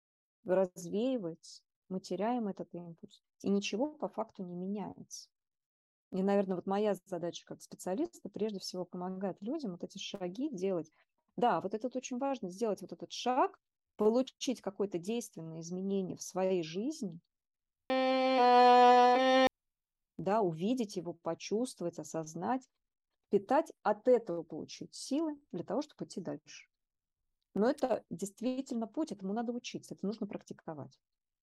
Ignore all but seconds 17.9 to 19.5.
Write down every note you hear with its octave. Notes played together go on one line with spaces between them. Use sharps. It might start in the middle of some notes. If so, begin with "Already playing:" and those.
Already playing: C4
B3
C4